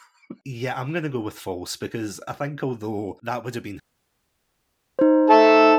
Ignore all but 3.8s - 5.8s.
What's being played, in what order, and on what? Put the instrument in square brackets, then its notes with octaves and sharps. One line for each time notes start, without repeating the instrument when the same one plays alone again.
[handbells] D#4 C5
[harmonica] A4 E5 A5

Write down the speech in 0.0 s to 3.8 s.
Yeah, I'm going to go with false because I think although that would have been